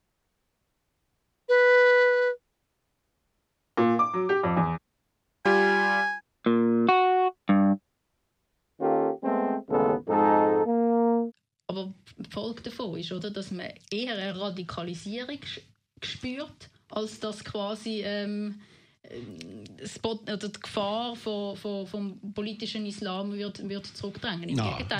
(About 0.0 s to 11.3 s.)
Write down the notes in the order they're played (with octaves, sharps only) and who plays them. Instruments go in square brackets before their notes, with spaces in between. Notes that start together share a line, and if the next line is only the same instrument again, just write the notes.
[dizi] B4
[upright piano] A#2
D6
F#3
G4
F2
E2
[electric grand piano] G3 F4 G4 [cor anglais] G#5
[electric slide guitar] A#2
F#4
G2
[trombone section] D#3 A#3 C#4 F4 G4 A4
G#3 A3 B3 C4
A1 D#2 C#3 G#3 B3 A4
F2 G#2 G#3 D#4 A4
A#3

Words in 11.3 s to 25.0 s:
Aber die Folge davon ist, oder, dass man eher eine Radikalisierung spürt, als dass quasi ähm, das Pot- oder die Gefahr von, von, vom politischen Islam wird, wird zurückdrängen. Im Na, Gegenteil.